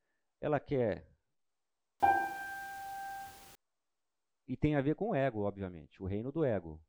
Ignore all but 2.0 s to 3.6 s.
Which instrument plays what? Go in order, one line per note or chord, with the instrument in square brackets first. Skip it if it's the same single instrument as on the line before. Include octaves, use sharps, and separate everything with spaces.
[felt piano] G5